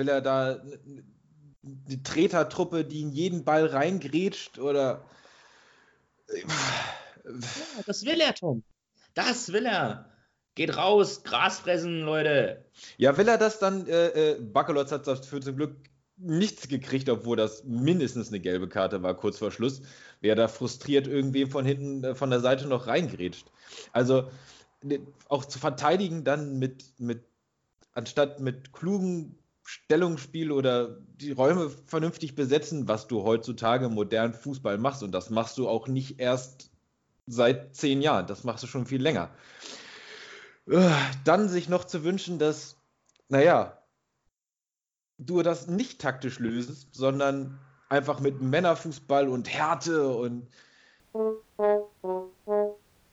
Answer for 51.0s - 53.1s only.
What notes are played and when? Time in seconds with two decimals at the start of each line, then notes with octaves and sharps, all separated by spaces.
51.15 A3
51.59 G#3
52.04 F#3
52.48 G#3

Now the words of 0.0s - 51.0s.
Will er da die Tretertruppe, die in jeden Ball reingrätscht oder. Ja, das will er, Tom. Das will er. Geht raus, Gras fressen, Leute. Ja, will er das dann? Äh, äh, Bakalotz hat dafür zum Glück nichts gekriegt, obwohl das mindestens eine gelbe Karte war, kurz vor Schluss. Wer da frustriert irgendwie von hinten, äh, von der Seite noch reingrätscht. Also ne, auch zu verteidigen dann mit, mit anstatt mit klugen Stellungsspiel oder die Räume vernünftig besetzen, was du heutzutage im modernen Fußball machst. Und das machst du auch nicht erst seit zehn Jahren. Das machst du schon viel länger. Äh, dann sich noch zu wünschen, dass, naja, du das nicht taktisch löst, sondern einfach mit Männerfußball und Härte und